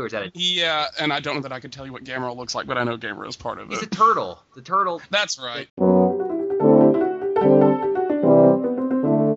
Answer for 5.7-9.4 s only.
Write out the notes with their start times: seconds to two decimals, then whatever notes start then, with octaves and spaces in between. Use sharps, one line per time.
5.79 F#2 F#3 B3
6.10 G4
6.19 F#4
6.30 E4
6.39 G4
6.50 G4
6.60 D3 A3 C4 E4 A4
6.81 G4
6.94 E4
7.01 F#4
7.21 G4
7.36 A4
7.41 D3 G3 C4 G4
7.61 A4
7.82 G4
7.95 F#4
8.10 D4
8.23 C3 E3 G3 C4
8.43 C4
8.64 B3
8.77 C4
8.91 C4
9.04 D3 A3 E4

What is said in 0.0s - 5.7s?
or is that a, yeah, and I don't know that I could tell you what Gamera looks like, but I know Gamera is part of it. he's a turtle the turtle That's right.